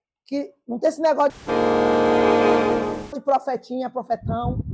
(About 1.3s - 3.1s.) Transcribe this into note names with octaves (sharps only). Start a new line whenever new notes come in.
G#2 D3 G#3 A#3 F4 C5